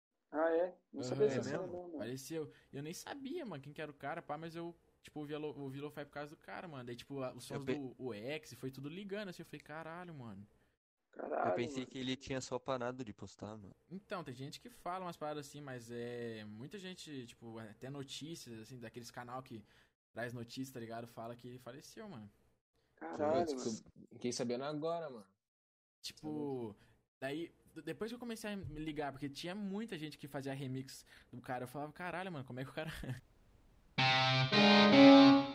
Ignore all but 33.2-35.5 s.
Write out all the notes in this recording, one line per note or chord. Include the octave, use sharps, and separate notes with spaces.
C3
D3 G#3 D#4 F4
C3 C#4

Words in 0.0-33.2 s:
Ah, é? Não sabia dessa é mesmo? não, mano. Faleceu. Eu nem sabia, mano, quem que era o cara, pá, mas eu, tipo, ouvi, a Lo- ouvi Lo-Fi por causa do cara, mano. Daí, tipo, a- os sons pe- do o X foi tudo ligando, assim, eu falei, caralho, mano. Caralho. Eu pensei mano. que ele tinha só parado de postar, mano. Então, tem gente que fala umas paradas assim, mas é. Muita gente, tipo, até notícias, assim, daqueles canal que traz notícias, tá ligado? Fala que ele faleceu, mano. Caralho, Eu mano. Fiquei sabendo agora, mano. Tipo, daí, depois que eu comecei a me ligar, porque tinha muita gente que fazia remix do cara, eu falava, caralho, mano, como é que o cara